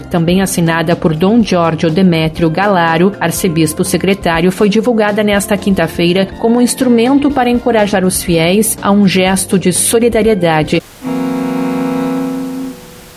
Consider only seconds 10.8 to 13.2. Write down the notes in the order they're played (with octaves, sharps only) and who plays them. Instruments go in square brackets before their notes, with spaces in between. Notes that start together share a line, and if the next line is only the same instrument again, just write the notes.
[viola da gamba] E3 F#3 A#3 [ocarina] C4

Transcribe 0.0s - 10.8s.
também assinada por Dom Giorgio Demétrio Gal Galaro, arcebispo secretário, foi divulgada nesta quinta-feira como instrumento para encorajar os fiéis a um gesto de solidariedade